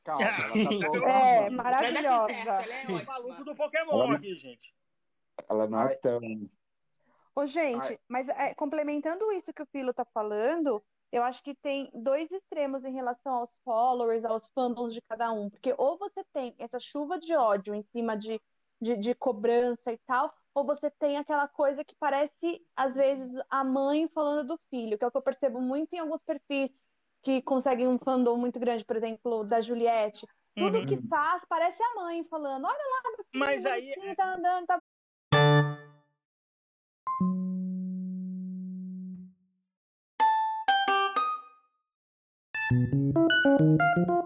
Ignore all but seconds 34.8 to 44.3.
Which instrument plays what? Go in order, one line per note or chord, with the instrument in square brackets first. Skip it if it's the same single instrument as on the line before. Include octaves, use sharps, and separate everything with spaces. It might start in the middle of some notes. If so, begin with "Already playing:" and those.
[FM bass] D3 [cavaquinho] D5 A5
[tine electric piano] C6
F#3
[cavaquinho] A5
G5
G4
D#6
[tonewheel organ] A5
B2
C#3
E4
F#6
C#4
D#3
F5
F3
F4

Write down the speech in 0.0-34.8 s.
Calma, ela Sim. tatuou o É, certo, maravilhosa. ela é maluco do Pokémon Ela aqui, gente. Ela não é tão. Ô, gente, Ai. mas é, complementando isso que o Filo tá falando, eu acho que tem dois extremos em relação aos followers, aos fandoms de cada um. Porque ou você tem essa chuva de ódio em cima de, de, de cobrança e tal, ou você tem aquela coisa que parece, às vezes, a mãe falando do filho, que é o que eu percebo muito em alguns perfis que conseguem um fandom muito grande, por exemplo, da Juliette. Tudo Uhum. que faz parece a mãe falando: Olha lá, filho, Mas aí bonitinho, tá andando, tá